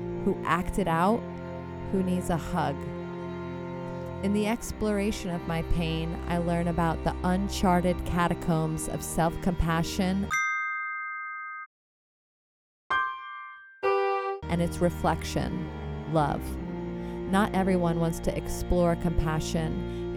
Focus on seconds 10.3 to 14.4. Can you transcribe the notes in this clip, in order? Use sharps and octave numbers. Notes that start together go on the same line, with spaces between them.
D#6 G6 C7
C6 D6 G6
G4 B4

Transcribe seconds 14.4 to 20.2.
and its reflection love. Not everyone wants to explore compassion.